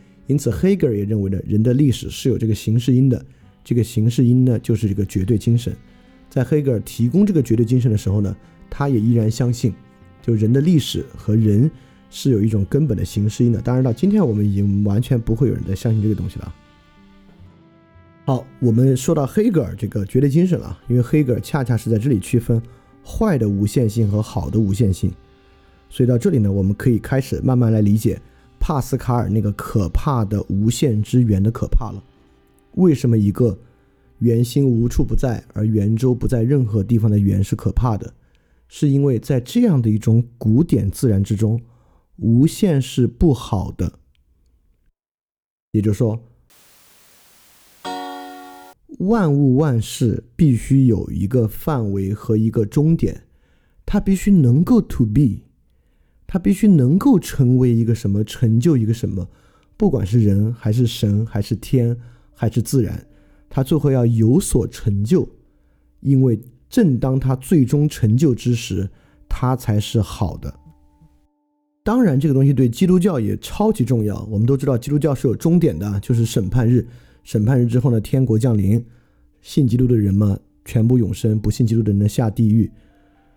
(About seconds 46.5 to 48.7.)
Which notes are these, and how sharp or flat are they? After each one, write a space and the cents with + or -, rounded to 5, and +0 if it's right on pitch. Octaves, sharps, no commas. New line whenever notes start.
C#4 +30 F#4 -20 A#4 +0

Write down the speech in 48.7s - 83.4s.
万物万事必须有一个范围和一个终点，它必须能够 to be，他必须能够成为一个什么，成就一个什么，不管是人还是神还是天还是自然，他最后要有所成就。因为正当他最终成就之时，他才是好的。当然，这个东西对基督教也超级重要。我们都知道，基督教是有终点的，就是审判日。审判日之后呢，天国降临，信基督的人嘛，全部永生；不信基督的人呢下地狱。